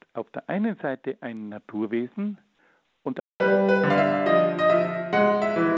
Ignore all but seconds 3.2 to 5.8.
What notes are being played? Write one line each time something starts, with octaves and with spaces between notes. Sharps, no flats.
G3 B4
B4
D3
F5
E5
F3 D#5
D#5
F3 E5
G#3 F#5
E5
E3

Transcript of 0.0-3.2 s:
auf der einen Seite ein Naturwesen und